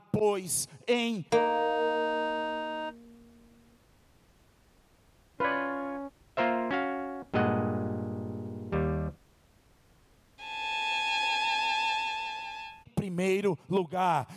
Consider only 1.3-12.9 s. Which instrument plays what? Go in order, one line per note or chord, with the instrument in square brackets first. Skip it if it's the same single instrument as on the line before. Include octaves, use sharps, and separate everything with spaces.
[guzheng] A#3 [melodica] D#4
[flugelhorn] C#4 [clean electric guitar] F4 C#5 [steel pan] B4 D5
[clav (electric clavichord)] A#3 F4 A#4 C5 E5
C#4 F#4 F5
G2 A#2 G#3 D#5 F#5
D#2 G3
[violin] G#5 A5